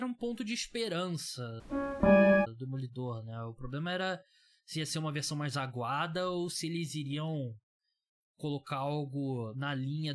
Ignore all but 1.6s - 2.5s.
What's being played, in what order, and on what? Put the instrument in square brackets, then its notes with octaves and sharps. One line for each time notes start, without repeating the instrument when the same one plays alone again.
[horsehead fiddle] C#4
[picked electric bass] G3 G#3 [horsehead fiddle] D5 G#5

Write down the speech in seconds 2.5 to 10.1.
Demolidor, né? O problema era se ia ser uma versão mais aguada ou se eles iriam colocar algo na linha